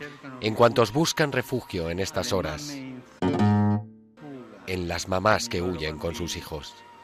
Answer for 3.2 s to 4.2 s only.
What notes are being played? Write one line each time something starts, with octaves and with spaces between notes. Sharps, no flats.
F#2
D3
F2
G#2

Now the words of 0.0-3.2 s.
en cuantos buscan refugio en estas horas,